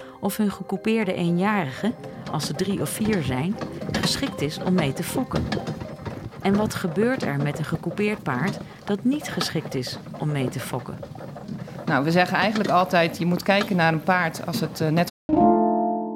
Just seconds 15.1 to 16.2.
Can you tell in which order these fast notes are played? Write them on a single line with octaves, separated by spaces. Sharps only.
D#4 D4 F4 A3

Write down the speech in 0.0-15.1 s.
of hun gecoupeerde eenjarigen, als ze drie of vier zijn, geschikt is om mee te fokken? En wat gebeurt er met een gekoupeerd paard dat niet geschikt is om mee te fokken? Nou, we zeggen eigenlijk altijd, je moet kijken naar een paard als het eh, net